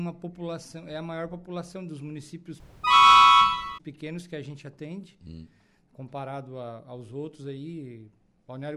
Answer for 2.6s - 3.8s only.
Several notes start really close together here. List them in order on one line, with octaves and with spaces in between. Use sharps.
D#6 B5 C#6 E6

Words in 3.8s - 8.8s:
pequenos que a gente atende, hum. comparado a, aos outros aí. Balneário